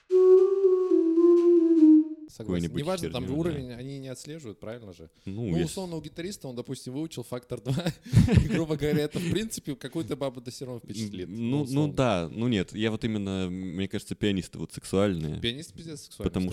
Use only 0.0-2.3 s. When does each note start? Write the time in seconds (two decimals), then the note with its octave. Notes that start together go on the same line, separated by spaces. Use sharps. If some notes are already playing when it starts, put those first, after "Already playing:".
0.11 F#4
0.37 G4
0.64 F#4
0.91 E4
1.17 F4
1.37 F4
1.57 E4
1.76 D#4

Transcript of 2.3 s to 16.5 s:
согласен. Неважно, там да. уровень они не отслеживают, правильно же? Ну, Ну, если- условно, у гитариста он, допустим, выучил фактор 2. И, грубо говоря, это, в принципе, какую-то бабу до все равно впечатлит. Ну, ну условно. да, ну нет, я вот именно, мне кажется, пианисты вот сексуальные. Пианист пиздец сексуальный. Потому